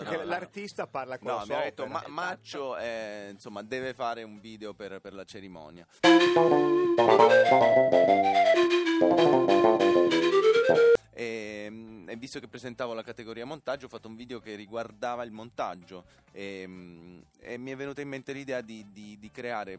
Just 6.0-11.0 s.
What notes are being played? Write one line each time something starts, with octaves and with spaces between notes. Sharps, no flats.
F3 E4
F4
E3
D3
A#2 F4
A2 G4
A#2 A4
C5
F5
C3
A#2 E5
C3
F2 E5
G2 F5
G5
F5
E5
F4
F4
E4
F2
F3
E3 F4
D3
C3
G2 F4
A2
G2 F4
F2
E2 E4
F4
G4
A4
A#4
C5
E2
A#4